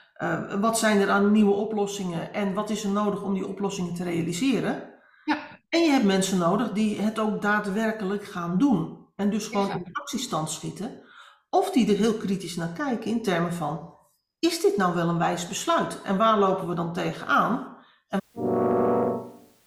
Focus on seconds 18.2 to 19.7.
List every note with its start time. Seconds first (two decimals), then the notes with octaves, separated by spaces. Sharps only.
18.38 G2 B2 F#3 A3 A#3